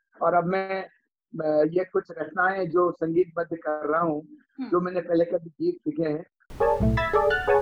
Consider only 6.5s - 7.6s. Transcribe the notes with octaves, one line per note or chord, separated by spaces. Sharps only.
G#4 A#4 C#5 D5 G#5 A5
B1 A2 A3
E5 B5 E6 G#6 A6 B6
G#4 A4 D5
F#5 F6 F#6 A6
G#4 B4 C#5 F#5 G#5 A5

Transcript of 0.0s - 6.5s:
और अब मैं ये कुछ रचनाएँ जो संगीतबद्ध कर रहा हूँ जो मैंने पहले कभी गीत लिखे हैं